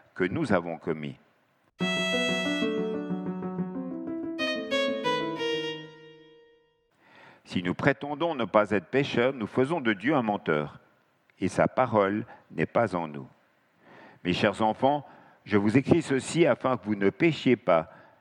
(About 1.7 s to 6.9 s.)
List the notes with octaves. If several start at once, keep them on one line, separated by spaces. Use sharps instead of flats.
F#3 E5
F#3
B3
F#3
D4
A3
F#3
D4
F#3
F#3
F#3
F#3
C4
E4
E4
E4
C4 D#5
A3
C4 C#5
A3
D#3 B4
E4
E4 A#4
D#3